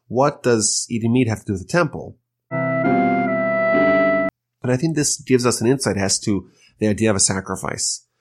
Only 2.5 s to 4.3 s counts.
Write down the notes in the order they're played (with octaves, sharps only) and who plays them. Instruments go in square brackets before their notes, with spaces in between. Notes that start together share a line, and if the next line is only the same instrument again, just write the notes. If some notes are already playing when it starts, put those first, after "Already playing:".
Already playing: [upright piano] C2 C3 E3 [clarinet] E5
[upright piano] B2 G3 C4 F4 [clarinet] F5
[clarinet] E5
[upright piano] F#2 D3 G3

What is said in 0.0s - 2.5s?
What does eating meat have to do with the temple?